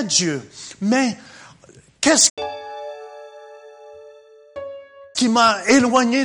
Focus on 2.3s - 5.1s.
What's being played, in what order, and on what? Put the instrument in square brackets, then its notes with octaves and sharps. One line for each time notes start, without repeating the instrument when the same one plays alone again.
[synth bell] A4 D5 [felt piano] F#5 G#5
[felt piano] C#5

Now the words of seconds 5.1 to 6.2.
qui m'a éloigné